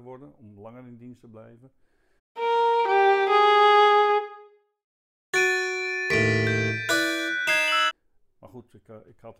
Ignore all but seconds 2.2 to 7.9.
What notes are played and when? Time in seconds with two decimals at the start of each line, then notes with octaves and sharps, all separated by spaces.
2.40 A#4
2.88 G4
3.30 G#4
5.34 F#4 A6 D7 D#7
6.10 D#2 A2 B6 D7
6.47 G6
6.89 E4 B4 D5 F#6
7.47 D#4 G#6 C7 E7
7.68 E6 F#7